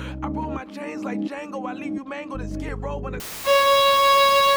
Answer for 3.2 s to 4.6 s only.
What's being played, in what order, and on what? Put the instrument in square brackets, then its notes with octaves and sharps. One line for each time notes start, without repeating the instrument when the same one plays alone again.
[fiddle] C#5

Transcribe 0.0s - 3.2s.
I roll my chains like Django, I leave you mangled and skid row when I